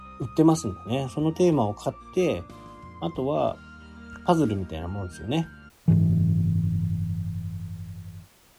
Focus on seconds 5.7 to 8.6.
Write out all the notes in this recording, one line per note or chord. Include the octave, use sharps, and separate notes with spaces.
F#1 G#2 E3